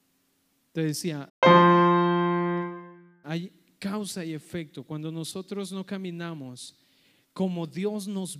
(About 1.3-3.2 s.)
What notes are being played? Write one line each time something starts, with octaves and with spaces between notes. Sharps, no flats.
F3 C5